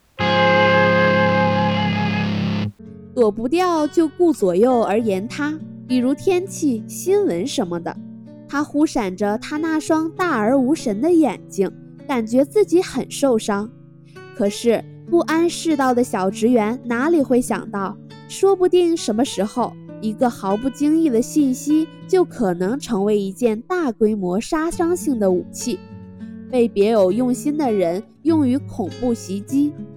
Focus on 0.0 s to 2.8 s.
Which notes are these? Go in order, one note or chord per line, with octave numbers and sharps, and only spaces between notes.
G#2 F3 G#4 C5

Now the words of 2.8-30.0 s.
躲不掉就顾左右而言他，比如天气、新闻什么的。他忽闪着他那双大而无神的眼睛，感觉自己很受伤。可是不谙世道的小职员哪里会想到，说不定什么时候一个毫不经意的信息就可能成为一件大规模杀伤性的武器，被别有用心的人用于恐怖袭击。